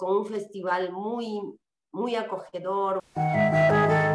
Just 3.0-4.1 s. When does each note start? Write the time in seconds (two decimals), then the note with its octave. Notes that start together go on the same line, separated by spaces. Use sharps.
3.16 D#3 F#5
3.34 G#2 E5
3.52 D#3 E5
3.70 G#2 G#4
3.88 D#3 A4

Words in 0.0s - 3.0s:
con un festival muy, muy acogedor,